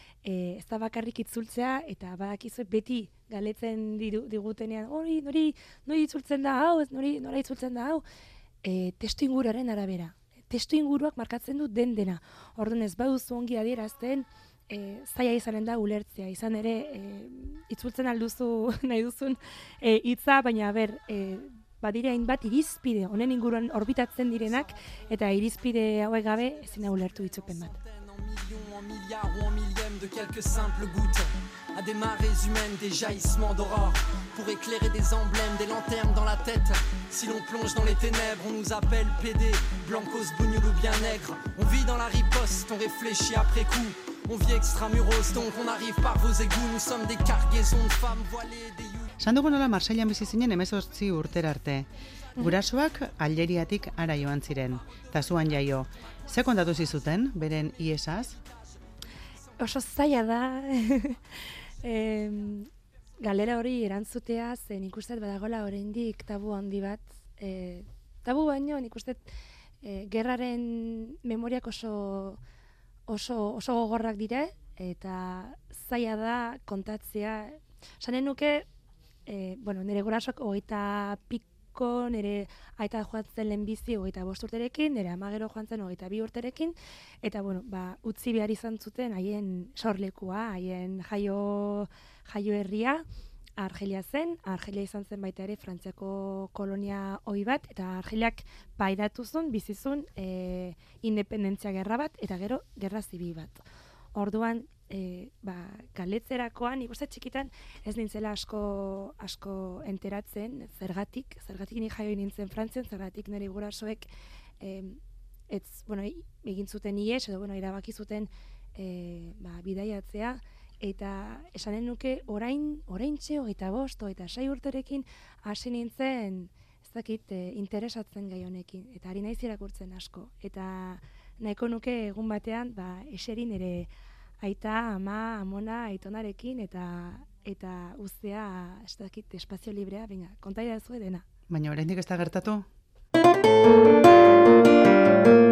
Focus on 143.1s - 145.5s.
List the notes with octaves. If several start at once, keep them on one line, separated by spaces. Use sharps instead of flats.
E4
F4
G4
A2 A4
A#3
D4
G3 F4
A2
A#3
D4 F4
G3
A2
A#3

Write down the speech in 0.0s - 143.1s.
eh, ez da bakarrik itzultzea eta badakizu beti galetzen diru, digutenean hori nori nori itzultzen da hau, nori nora itzultzen da hau. E, testu inguruaren arabera. Testu inguruak markatzen du den dena. Orduan ez baduzu ongi adierazten e, zaila izanen da ulertzea. Izan ere e, itzultzen alduzu nahi duzun e, hitza, baina ber, e, badire hainbat irizpide, honen inguruan orbitatzen direnak, eta irizpide hauek gabe ezin ulertu itzulpen bat. À des marées humaines, des jaillissements d'aurore, pour éclairer des emblèmes, des lanternes dans la tête. Si l'on plonge dans les ténèbres, on nous appelle PD, blancos, bougnoul ou bien nègre. On vit dans la riposte, on réfléchit après coup. On vit extramuros, donc on arrive par vos égouts. Nous sommes des cargaisons de femmes voilées, des you. San dugu nola Marsailan bizi zinen emezortzi urtera arte. Gurasoak alderiatik ara joan ziren, eta zuan jaio. Ze kontatu zizuten, beren iesaz? Oso zaila da, em, galera hori erantzutea, ze nik uste dut badagola oraindik tabu handi bat. E, tabu baino nik uste e, gerraren memoriak oso, oso, oso gogorrak dire, eta zaila da kontatzea. Sanen nuke, e, bueno, nire gurasoak hogeita piko, nire aita joan zen lehenbizi hogeita bost urterekin, nire amagero joan zen hogeita bi urterekin, eta, bueno, ba, utzi behar izan zuten haien sorlekua, haien jaio, jaio herria, Argelia zen, Argelia izan zen baita ere Frantziako kolonia ohi bat, eta Argeliak pairatu zuen, bizizun, e, independentzia gerra bat, eta gero gerra zibil bat. Orduan, e, ba, galetzerakoan, nik uste txikitan ez nintzela asko, asko enteratzen, zergatik, zergatik ni jaio nintzen Frantzian, zergatik nire gurasoek e, ez, bueno, egin zuten ies, edo, bueno, erabaki zuten e, ba, bidaiatzea, eta esanen nuke orain, orain txe, hogeita bost, hogeita sei urterekin, hasi nintzen, ez dakit, e, interesatzen gai honekin, eta ari naiz irakurtzen asko. Eta nahiko nuke egun batean, ba, eserin ere aita, ama, amona, aitonarekin, eta eta uztea, ez dakit, espazio librea, venga, konta idazu dena. Baina oraindik ez da gertatu?